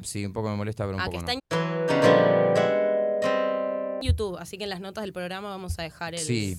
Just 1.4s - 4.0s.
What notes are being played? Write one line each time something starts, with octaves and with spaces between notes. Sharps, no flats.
E3 F#3 B4 C6
C#3 B3 D4 D#4 G4
A#2 D3 F3 G3 B3
G#3 E5 F#5
G3 C4 D#5